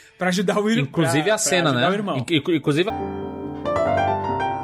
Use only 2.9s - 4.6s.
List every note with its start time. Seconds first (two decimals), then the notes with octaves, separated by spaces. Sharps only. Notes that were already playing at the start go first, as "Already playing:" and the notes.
Already playing: F1 D3 G5
2.99 G3
3.22 F1
3.43 D3
3.64 F3 D5
3.76 E5
3.85 G1 F5
3.97 G5
4.07 G3 A5
4.24 C2 A#5
4.40 G5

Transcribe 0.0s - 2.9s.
para ajudar o irmão. Inclusive a cena, né? Inclusive